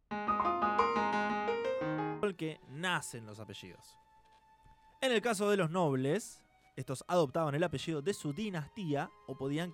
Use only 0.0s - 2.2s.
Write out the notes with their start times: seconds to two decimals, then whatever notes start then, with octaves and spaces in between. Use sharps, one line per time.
0.11 G#3
0.27 G#3 D#6
0.40 C6
0.45 F4 D#6
0.62 G#3 D#6
0.78 A#4 C6
0.96 G#3 A#5
1.13 G#3
1.30 G#3
1.48 A#4
1.65 C5
1.81 D#3
1.98 G#4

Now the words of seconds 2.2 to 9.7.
en el que nacen los apellidos. En el caso de los nobles, estos adoptaban el apellido de su dinastía o podían